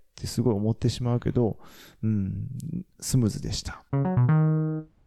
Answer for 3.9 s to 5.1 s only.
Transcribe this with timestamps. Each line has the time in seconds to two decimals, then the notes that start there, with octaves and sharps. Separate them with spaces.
3.93 C#3
4.05 F#3
4.17 B2
4.29 D#3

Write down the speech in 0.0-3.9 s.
てすごい思ってしまうけど、うん、スムーズでした。